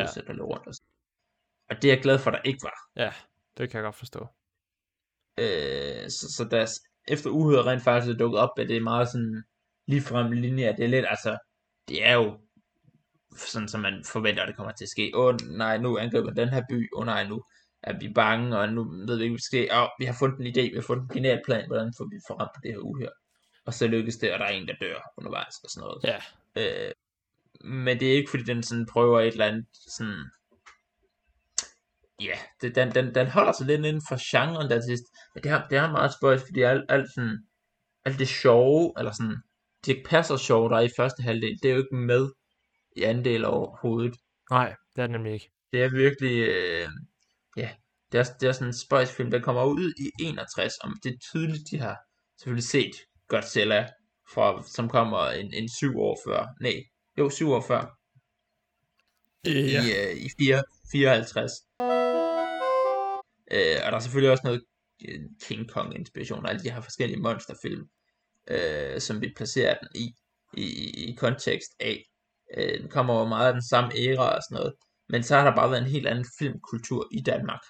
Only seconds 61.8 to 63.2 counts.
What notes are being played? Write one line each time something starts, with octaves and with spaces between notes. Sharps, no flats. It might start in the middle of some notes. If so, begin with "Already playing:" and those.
Already playing: B3
E5
E4
F#5
C5
G4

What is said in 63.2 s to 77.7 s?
Øh, og der er selvfølgelig også noget øh, King Kong inspiration, og alle de her forskellige monsterfilm, øh, som vi placerer den i, i, i kontekst af. Øh, den kommer over meget af den samme æra og sådan noget. Men så har der bare været en helt anden filmkultur i Danmark.